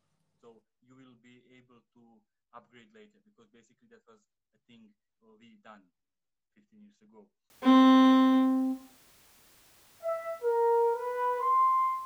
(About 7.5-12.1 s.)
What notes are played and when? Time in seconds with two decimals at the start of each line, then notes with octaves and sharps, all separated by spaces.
7.62 C4
10.03 E5
10.43 A#4
10.94 B4
11.40 C6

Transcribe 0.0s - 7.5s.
So you will be able to upgrade later because basically that was a thing we done 15 years ago.